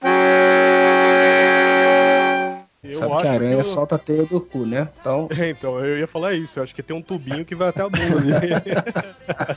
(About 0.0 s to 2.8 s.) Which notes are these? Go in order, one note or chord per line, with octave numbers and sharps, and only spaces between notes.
F#3 C#4 G5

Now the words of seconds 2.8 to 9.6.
Eu Sabe que a aranha que eu- solta a teia do cu, né? Então, Então, eu ia falar isso. Eu acho que tem um tubinho que vai até a bunda